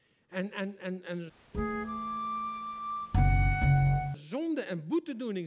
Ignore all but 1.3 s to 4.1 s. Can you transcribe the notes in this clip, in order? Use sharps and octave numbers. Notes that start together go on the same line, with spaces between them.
E3 A3 G#4
D6
F#1 B1 F#5
F#1 C#3